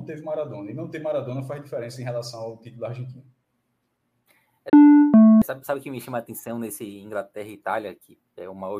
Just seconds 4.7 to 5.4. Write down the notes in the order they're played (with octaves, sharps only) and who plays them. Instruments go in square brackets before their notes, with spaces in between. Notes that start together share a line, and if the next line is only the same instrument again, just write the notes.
[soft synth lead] D4
A3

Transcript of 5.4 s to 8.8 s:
sabe, sabe o que me chama a atenção nesse Inglaterra e Itália, que é o maior